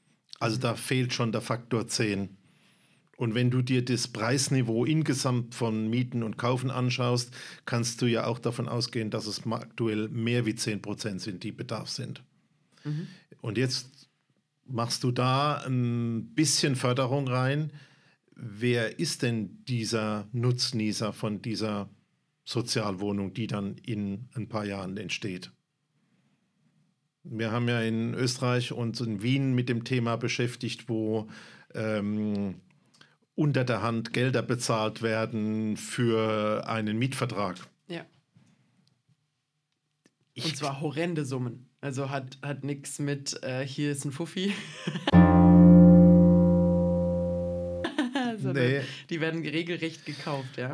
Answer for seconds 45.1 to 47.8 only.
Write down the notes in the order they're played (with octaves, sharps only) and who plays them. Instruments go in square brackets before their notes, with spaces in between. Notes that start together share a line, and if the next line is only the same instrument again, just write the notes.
[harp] F2 F3 C4 D4 D#4